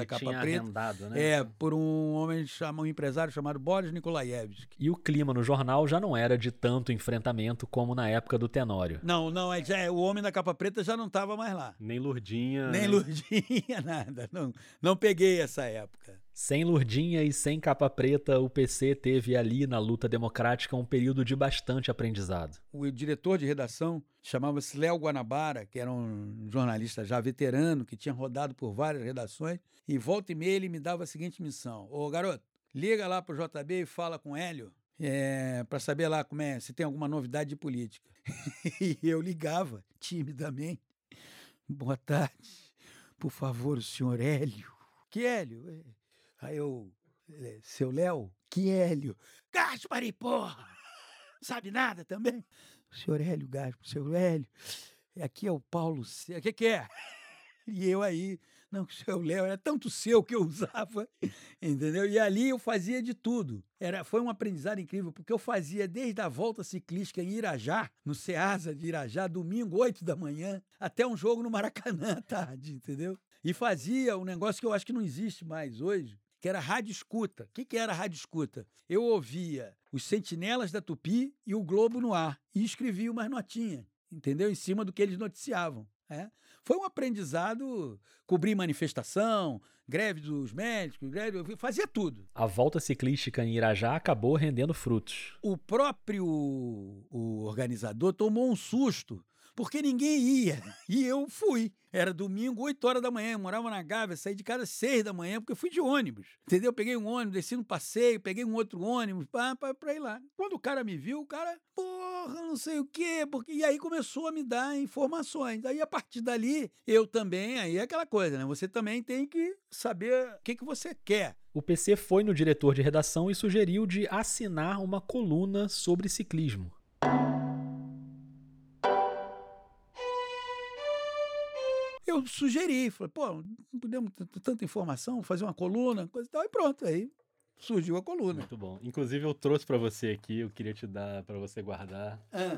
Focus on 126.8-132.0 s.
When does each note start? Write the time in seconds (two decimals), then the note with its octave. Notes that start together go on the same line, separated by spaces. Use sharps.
127.02 D3 E3 B3 C4
128.84 G3 B4 G5
129.96 B4
130.78 D5
131.56 C5